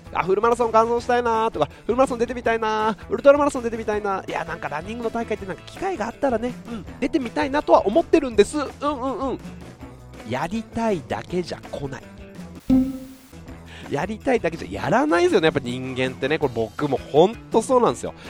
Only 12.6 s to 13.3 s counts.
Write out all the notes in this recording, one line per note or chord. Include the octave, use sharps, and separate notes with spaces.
C4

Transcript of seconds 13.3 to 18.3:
やりたいだけじゃやらないですよね。やっぱ人間ってね。これ僕も本当そうなんですよ。